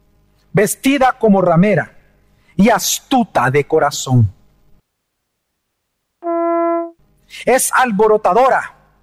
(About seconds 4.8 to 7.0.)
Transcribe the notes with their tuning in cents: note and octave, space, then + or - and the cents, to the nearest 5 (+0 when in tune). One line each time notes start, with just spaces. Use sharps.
E4 +40